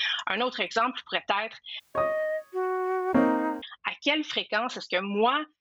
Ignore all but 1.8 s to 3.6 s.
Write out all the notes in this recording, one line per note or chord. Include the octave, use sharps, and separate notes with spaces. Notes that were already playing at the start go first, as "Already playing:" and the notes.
C#5 D#5 D#6
F#4
A#3 C4 D#4 C#5